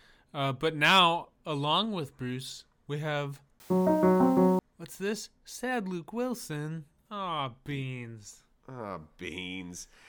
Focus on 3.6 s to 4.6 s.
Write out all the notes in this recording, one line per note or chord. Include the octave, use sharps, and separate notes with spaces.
F#3
D#4
F#3
C4
F#3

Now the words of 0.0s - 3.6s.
Uh, but now, along with Bruce, we have